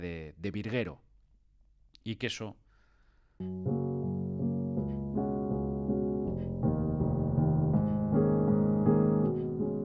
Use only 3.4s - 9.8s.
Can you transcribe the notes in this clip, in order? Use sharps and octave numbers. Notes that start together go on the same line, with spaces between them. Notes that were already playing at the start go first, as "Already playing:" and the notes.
Already playing: F#2
C#3 F#3 A#3
F#2
C#3 F#3 A#3
C#2
B2 G#3 C#4 F#4
C#2
B2 G#3 C#4 F#4
F1
D#2 D#3
F1
D#2 D#3
G#2
D#3 A#3 C#4 G#4
G#2
D#3 A#3 C#4 G#4
B2
G#3 C#4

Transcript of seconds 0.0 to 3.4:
de, virguero y que eso